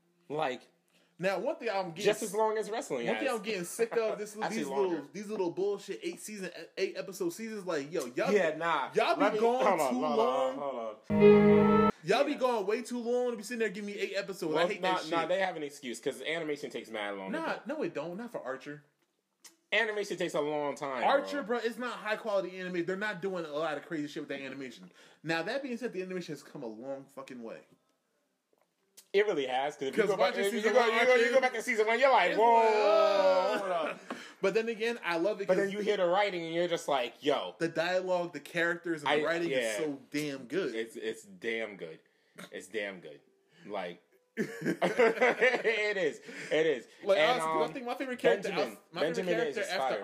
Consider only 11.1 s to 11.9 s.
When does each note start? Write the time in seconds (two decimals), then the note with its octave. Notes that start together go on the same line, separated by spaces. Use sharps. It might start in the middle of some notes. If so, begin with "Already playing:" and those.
Already playing: G#2 D#3
11.20 G#4
11.56 A4